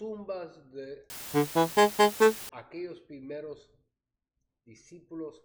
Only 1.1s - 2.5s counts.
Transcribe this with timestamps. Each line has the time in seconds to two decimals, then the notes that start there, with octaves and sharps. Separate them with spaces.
1.35 D3
1.56 E3
1.77 G#3
1.99 G#3
2.21 A3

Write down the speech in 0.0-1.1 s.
tumbas de